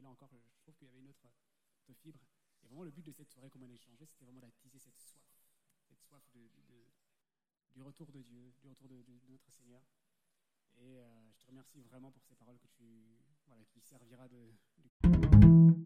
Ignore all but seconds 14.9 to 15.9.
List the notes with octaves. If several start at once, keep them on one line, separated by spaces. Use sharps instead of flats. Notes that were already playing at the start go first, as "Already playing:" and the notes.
F3
E2
D#3
G#2
E3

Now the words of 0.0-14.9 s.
là encore, je trouve qu'il y avait une autre, fibre. Et vraiment, le but de cette soirée, comme on a échangé, c'était vraiment d'attiser cette soif, cette soif du retour de Dieu, du retour de, notre Seigneur. Et euh, je te remercie vraiment pour ces paroles que tu, voilà, qui servira du